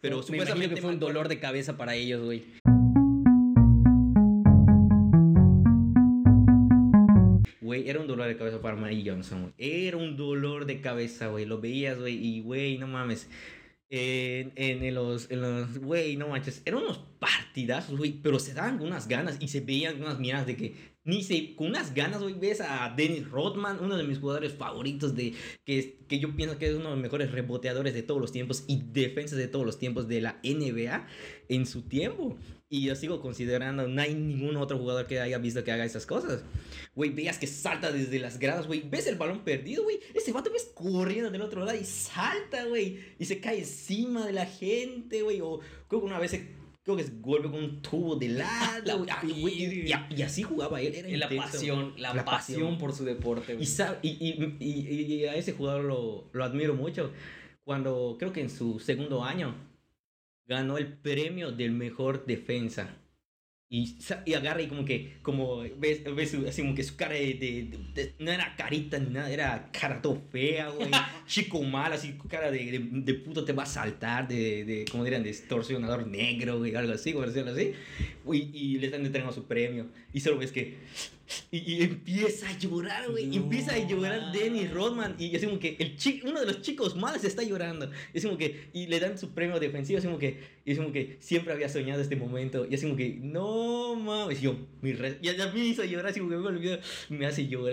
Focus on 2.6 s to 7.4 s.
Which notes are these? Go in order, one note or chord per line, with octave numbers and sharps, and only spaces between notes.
B1 A#2 B3
C#4
B3
B1 A#2 A#3
B3
G#3
G#1 F#2 C#3 G#3
G#3
G#3
E3
G#1 F#2 C#3 F#3
A#3
B3
A#1 G#2 B3
B3
B3
G#3
G#3
A#1 G#2 F#3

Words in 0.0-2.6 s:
Pero Me supuestamente que fue un dolor de cabeza para ellos, güey.